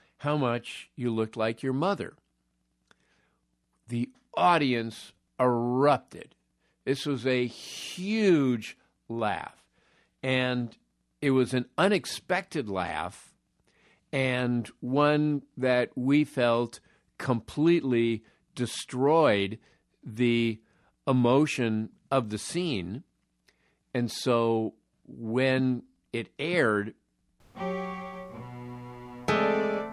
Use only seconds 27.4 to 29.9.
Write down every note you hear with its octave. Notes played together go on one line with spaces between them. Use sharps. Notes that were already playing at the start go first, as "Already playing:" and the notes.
F#3 G4 C#5
B2
G#3 A3 C4 A4 D5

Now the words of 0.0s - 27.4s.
how much you looked like your mother. The audience erupted. This was a huge laugh. And it was an unexpected laugh and one that we felt completely destroyed the emotion of the scene. And so when it aired,